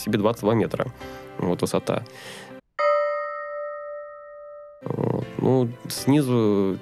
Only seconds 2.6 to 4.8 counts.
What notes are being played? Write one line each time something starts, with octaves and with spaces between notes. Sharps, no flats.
D5 D#6 E6 A#6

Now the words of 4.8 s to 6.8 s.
Ну, снизу